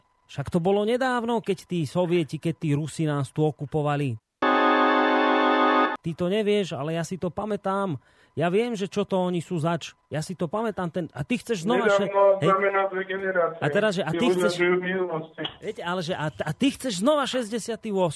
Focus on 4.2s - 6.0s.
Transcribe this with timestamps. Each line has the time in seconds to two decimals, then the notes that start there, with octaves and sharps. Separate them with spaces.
4.42 C4 D#4 F#4 G#4 C#5 A5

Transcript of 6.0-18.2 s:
Ty to nevieš, ale ja si to pamätám. Ja viem, že čo to oni sú zač. Ja si to pamätám. Ten, a ty chceš znova... Nedávno, hej. A teraz, že a ty chceš... Viete, ale že a, a ty chceš znova 68.